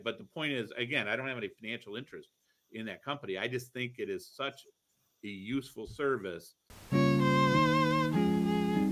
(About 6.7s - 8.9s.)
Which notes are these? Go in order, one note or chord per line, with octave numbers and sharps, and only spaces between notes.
C#3 G3 A#3 C#4 F4 C#5
C5
D#3 A#3 D#4
F3 G#3 C#4 F4 G#4
G#4
G3 C4 D#4